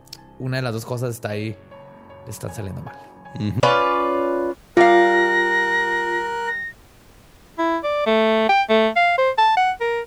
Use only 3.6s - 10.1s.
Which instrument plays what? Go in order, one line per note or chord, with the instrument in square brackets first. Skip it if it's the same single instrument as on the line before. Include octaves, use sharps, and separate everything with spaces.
[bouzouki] C#4 F4 B4 D5
[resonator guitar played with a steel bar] G3 F5 [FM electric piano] F4 [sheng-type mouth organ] A#4 F#6 [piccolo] A#6
[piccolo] A#6
[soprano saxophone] E4
D5
A3
G5
A3
F5
C5
A5
F#5
A#4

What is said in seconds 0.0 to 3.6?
una de las dos cosas está ahí, están saliendo mal.